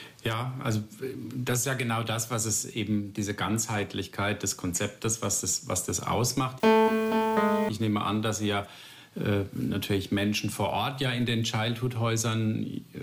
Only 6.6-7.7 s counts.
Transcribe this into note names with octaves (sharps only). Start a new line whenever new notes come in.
A3
A3
A3
G#3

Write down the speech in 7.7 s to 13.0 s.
Ich nehme an, dass Sie ja äh, natürlich Menschen vor Ort ja in den Childhood-Häusern äh,